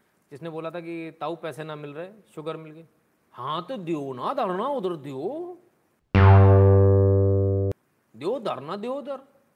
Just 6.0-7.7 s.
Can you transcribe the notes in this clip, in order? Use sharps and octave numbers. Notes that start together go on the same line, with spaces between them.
G2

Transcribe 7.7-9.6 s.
दियो, धरना दियो उधर।